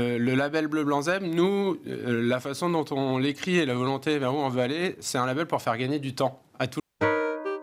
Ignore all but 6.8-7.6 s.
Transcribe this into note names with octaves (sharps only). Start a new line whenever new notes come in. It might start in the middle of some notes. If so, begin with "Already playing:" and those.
D#4 A#4 B4 C#5
G4